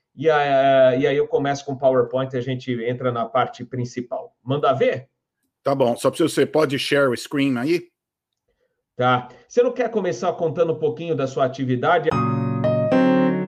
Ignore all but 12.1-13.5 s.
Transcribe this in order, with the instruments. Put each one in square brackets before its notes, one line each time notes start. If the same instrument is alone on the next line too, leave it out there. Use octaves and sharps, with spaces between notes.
[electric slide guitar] A#2 C#3 F#3 [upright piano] D#6
[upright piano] D#5
[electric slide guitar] D3 F#3 D#4 [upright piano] C4